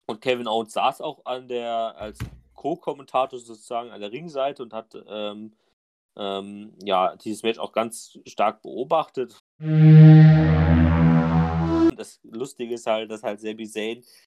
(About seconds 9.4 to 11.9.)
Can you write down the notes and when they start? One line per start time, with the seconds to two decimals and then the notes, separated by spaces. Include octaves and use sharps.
9.59 D#3
10.25 E2
11.57 E4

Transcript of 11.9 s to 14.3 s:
Und das Lustige ist halt, dass halt Sami Zayn